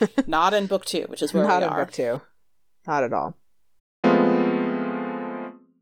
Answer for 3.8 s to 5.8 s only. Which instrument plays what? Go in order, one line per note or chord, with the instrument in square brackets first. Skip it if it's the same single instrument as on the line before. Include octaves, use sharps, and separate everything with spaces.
[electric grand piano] F3 G#3 A3 B3 C4 F4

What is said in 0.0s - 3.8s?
not in book two, which is where not we in book two, not at all.